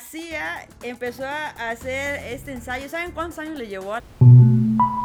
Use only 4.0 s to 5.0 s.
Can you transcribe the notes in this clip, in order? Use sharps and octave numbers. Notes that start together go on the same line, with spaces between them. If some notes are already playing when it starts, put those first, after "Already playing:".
B2
A3
B5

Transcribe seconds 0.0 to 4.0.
CIA empezó a hacer este ensayo. ¿Saben cuántos años le llevó a